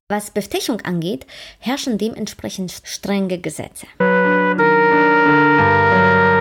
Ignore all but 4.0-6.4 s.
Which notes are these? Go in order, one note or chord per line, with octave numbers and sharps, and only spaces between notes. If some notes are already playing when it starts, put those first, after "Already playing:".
Already playing: F#3 B4
D4
D#3 A#4
D4
D3
G2
F#3